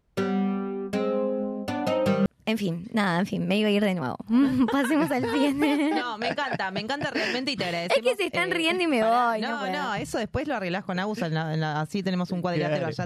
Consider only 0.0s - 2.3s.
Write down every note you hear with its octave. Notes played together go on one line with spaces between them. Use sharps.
G3 B3
G#3 C4
B3 D4
C4 D#4
D#3 G3